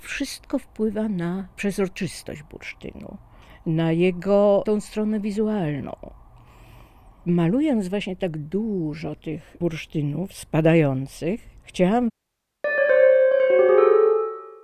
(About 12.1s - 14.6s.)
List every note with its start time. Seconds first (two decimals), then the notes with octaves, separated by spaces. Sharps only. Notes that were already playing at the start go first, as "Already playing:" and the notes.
12.64 D5
12.78 C#5
12.89 C5
13.31 C#5
13.40 C5
13.50 F#4
13.59 G4
13.69 G#4
13.78 A4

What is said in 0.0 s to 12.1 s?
wszystko wpływa na przezroczystość bursztynu, na jego tą stronę wizualną malując właśnie tak dużo tych bursztynów spadających, chciałam